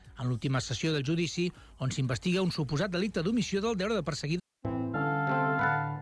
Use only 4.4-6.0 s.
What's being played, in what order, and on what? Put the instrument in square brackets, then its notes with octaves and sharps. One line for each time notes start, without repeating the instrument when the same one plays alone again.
[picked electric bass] A2 [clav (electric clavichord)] E3 [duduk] C4
[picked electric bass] D3 G3 C#4 [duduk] A4 [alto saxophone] F5
[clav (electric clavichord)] C3 A3 C4
[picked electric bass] A2 D3 [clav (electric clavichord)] B4 F#5 A5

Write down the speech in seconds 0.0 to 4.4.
en l'última sessió del judici, on s'investiga un suposat delicte d'omissió del deure de perseguir